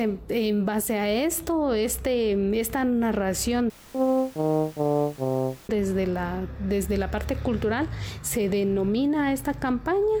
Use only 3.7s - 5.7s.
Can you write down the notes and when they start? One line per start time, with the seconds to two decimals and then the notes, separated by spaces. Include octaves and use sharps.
3.95 C4
4.36 D#3
4.77 D3
5.19 C3